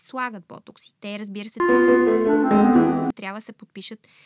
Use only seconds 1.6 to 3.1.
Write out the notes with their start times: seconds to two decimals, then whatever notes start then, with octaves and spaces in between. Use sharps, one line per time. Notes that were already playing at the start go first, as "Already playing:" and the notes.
Already playing: F4
1.69 B3
1.88 B3
2.06 A3
2.25 A3 D4
2.44 C4
2.51 G#3
2.62 B3
2.75 E3
2.81 C4